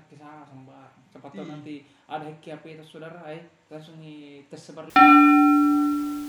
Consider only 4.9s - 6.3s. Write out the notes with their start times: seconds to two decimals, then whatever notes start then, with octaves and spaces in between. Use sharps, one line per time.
4.96 D4